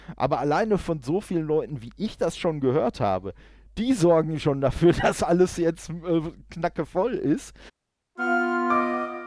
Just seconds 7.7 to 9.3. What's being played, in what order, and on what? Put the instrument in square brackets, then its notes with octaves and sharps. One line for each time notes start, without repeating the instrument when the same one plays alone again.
[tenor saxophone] B3 [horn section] F4 [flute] F6
[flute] D#5 [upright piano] D6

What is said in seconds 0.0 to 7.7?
Aber alleine von so vielen Leuten, wie ich das schon gehört habe, die sorgen schon dafür, dass alles jetzt äh, knackevoll ist.